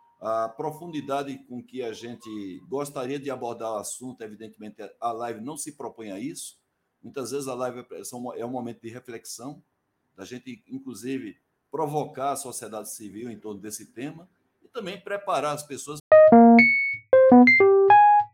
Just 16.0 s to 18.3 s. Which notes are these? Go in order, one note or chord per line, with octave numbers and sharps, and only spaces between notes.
D#5
A#3
C#7
C5
B3
C7
G4
G#5